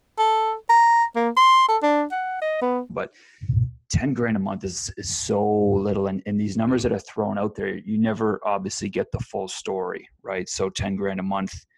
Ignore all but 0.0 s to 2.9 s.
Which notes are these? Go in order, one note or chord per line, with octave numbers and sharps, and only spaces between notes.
A4
A#5
A#3
C6
A4
D4
F#5
D#5
B3